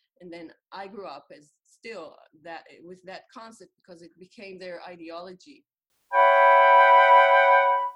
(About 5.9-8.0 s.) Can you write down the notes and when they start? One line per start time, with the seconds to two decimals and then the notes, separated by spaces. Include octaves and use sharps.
6.12 C#5 E5 F#5 G5 B5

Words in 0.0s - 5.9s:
And then I grew up as still that with that concept because it became their ideology.